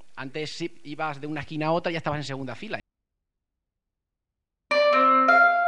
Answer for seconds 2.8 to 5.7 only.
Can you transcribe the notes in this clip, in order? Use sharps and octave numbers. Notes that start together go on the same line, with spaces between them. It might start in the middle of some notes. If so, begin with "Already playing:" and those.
D5
C4
F5